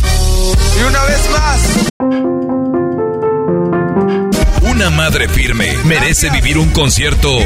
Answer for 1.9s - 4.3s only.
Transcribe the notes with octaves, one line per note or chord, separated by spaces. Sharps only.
C4
F4
C4
F4
A4
A4
F3
F4
G3